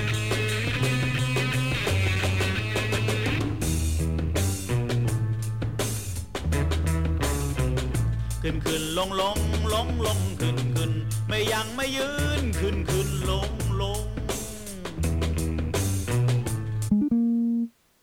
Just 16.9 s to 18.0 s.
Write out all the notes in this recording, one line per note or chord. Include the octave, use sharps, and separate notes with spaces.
G#3
D4
A#3